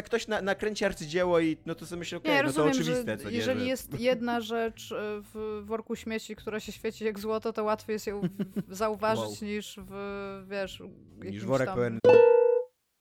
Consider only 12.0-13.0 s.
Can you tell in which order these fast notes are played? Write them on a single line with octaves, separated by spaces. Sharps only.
B4 A5 A#4